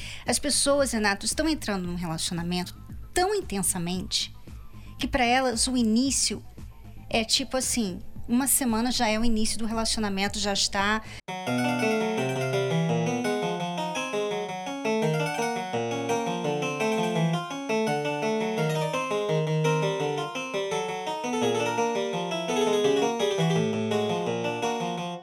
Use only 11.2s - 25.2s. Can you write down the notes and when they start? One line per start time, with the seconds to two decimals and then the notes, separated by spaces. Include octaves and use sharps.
11.28 F#3
11.47 B2 F5
11.58 F#5
11.64 D4 F5
11.79 A3 F#5
11.91 F5
12.01 F#3
12.18 C3 G5
12.29 G5
12.36 C3
12.41 F5
12.53 G3 F5
12.71 E3
12.89 A#2
13.07 B3
13.24 G#3 F#5
13.42 F3
13.60 F3
13.78 D#4
13.95 C4 G#5
14.13 G#3
14.31 F#3
14.49 F#3
14.67 C#4
14.85 A3
15.02 D#3 G5
15.14 F5
15.20 D4
15.26 F#5
15.34 G5
15.38 A#3 F#5
15.56 F#3
15.73 A#2
15.91 C#4
16.09 A#3 G5
16.27 F3
16.45 D3
16.62 C4
16.80 A3 G5
16.92 G5
16.98 F3
17.03 G5
17.16 E3
17.34 F4
17.51 C#4
17.69 A3
17.87 D3 F#5
18.05 D4
18.22 A3
18.41 F#3
18.57 D#3 F5
18.70 D#5
18.75 D#4
18.81 D5
18.94 C4 C5
19.11 G#3
19.29 D#3
19.47 D#3
19.64 C4 A#4
19.83 G3
20.00 D3
20.18 F4
20.35 C4
20.54 G3
20.71 F#3 A4
20.89 F#3
21.07 D#4
21.24 B3
21.33 A4
21.42 A#2 G#4
21.55 A4
21.60 D4
21.66 A#4
21.78 A#3
21.95 G3
22.13 F3
22.31 E4
22.48 B3 A4
22.56 G#4
22.61 A4
22.67 G#3
22.73 G#4
22.84 C#3 G4
22.96 F#4
23.02 A#3
23.20 G3 G#4
23.31 G4
23.38 E3 F#4
23.50 G4
23.56 A2
23.73 A2
23.91 G#3 F#4
24.10 F3
24.27 A#2
24.44 D4
24.62 A#3 F#4
24.80 F3
24.98 F3